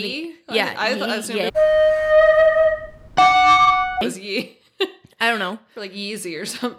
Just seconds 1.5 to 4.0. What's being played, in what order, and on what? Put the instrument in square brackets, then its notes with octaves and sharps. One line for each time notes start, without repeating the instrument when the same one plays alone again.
[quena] D#5
[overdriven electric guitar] F#5 [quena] D6